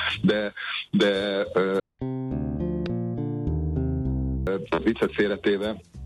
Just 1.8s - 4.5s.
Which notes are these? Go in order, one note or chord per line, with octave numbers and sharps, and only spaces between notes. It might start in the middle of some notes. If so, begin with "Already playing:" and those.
C3
D2
F3
A#2
D3
D#2
C3
C2